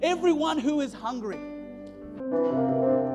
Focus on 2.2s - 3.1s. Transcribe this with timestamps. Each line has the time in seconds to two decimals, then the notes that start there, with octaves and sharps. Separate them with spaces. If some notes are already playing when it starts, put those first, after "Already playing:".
Already playing: C4
2.31 E3 D4
2.50 C3
2.57 A#3
2.68 C3
2.81 C4
2.87 D4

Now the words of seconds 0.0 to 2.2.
everyone who is hungry.